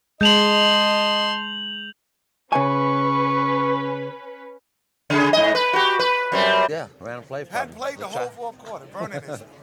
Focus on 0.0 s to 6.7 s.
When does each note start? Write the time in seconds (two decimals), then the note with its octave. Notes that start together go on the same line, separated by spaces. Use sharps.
0.21 G#3 D#5 A5 C6 G6 F7 F#7
2.52 C#3 C#4 B4 G#5 C#6
5.10 C#3 G#4
5.33 G#2 D#5
5.55 B4
5.73 F#4 G4
5.99 B4
6.32 F#2 G3 C4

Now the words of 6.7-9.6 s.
Yeah, ran a play for Hadn't played the try- whole fourth quarter. Vernon is